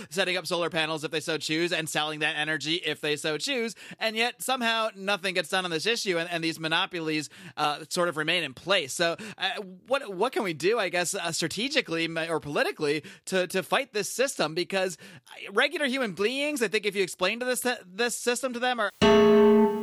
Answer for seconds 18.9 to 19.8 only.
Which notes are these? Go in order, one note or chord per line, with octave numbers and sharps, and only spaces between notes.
A3 G#4 A4 E5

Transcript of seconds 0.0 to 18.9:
setting up solar panels if they so choose and selling that energy if they so choose. And yet somehow nothing gets done on this issue and, and these monopolies uh, sort of remain in place. So, uh, what what can we do? I guess uh, strategically or politically to to fight this system because regular human beings, I think, if you explain to this this system to them, are,